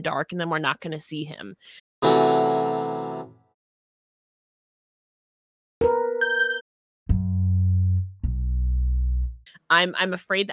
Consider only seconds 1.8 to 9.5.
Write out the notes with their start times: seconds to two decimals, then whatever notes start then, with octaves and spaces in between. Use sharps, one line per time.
2.02 C3 E3 F#3 A3 C#4
5.81 A#4 B4
6.21 G6
7.09 F#2
8.24 B1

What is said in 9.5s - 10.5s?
I'm I'm afraid.